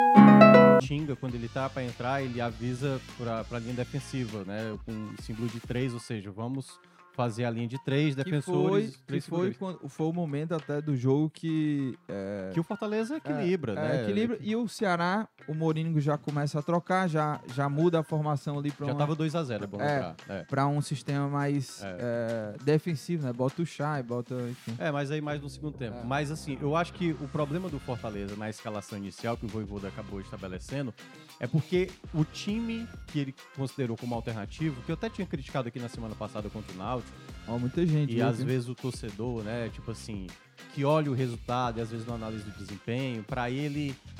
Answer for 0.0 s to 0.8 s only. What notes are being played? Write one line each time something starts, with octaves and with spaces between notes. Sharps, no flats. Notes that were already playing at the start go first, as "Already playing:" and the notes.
Already playing: B3 B4 G#5
E2 C#3 G#3 C#4
D#5
E5
B4